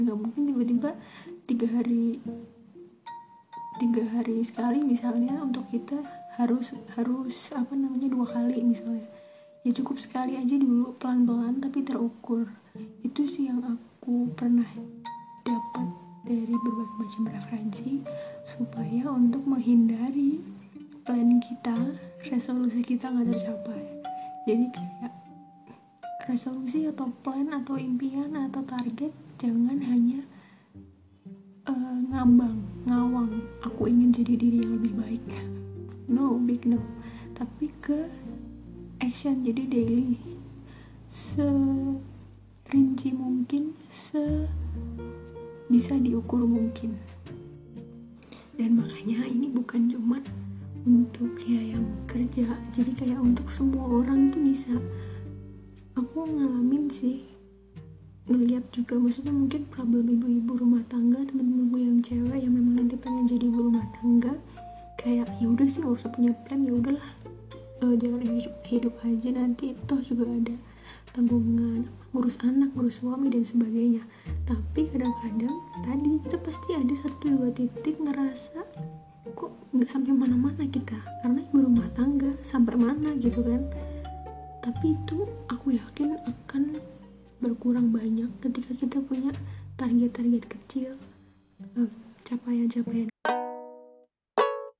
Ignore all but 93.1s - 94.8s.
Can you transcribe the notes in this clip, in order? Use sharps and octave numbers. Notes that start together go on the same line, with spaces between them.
B3 D#4
A4 B4 C#5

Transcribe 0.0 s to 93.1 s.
Nggak mungkin tiba-tiba tiga hari tiga hari sekali misalnya untuk kita harus harus apa namanya dua kali misalnya. Ya cukup sekali aja dulu pelan-pelan tapi terukur. Itu sih yang aku pernah dapat dari berbagai macam referensi supaya untuk menghindari plan kita resolusi kita nggak tercapai. Jadi kayak resolusi atau plan atau impian atau target jangan hanya ngambang ngawang. Aku ingin jadi diri yang lebih baik. No big no. Tapi ke action jadi daily. Serinci mungkin se bisa diukur mungkin. Dan makanya ini bukan cuma untuk ya yang kerja. Jadi kayak untuk semua orang tuh bisa. Aku ngalamin sih ngeliat juga maksudnya mungkin problem ibu-ibu rumah tangga temen-temenku yang cewek yang memang nanti pengen jadi ibu rumah tangga kayak ya udah sih gak usah punya plan ya udahlah uh, jalan hidup, hidup aja nanti. Toh juga ada tanggungan ngurus anak ngurus suami dan sebagainya. Tapi kadang-kadang tadi itu pasti ada satu dua titik ngerasa kok nggak sampai mana-mana kita? Karena ibu rumah tangga sampai mana gitu kan. Tapi itu aku yakin akan berkurang banyak ketika kita punya target-target kecil eh, capaian-capaian